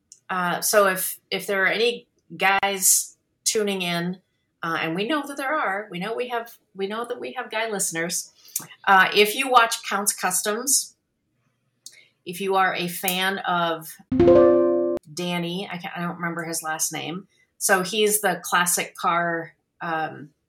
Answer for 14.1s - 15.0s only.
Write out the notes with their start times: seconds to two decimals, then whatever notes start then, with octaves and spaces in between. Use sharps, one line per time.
14.12 C4
14.20 F4
14.28 C5
14.35 D5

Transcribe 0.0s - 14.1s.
Uh, so if if there are any guys tuning in, uh, and we know that there are, we know we have, we know that we have guy listeners. Uh, if you watch Count's Kustoms, if you are a fan of